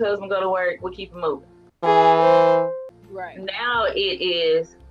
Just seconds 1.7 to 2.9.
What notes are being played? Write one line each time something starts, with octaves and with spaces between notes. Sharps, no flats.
E3 G#4
C5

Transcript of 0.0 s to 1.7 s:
Husband go to work. We keep it moving.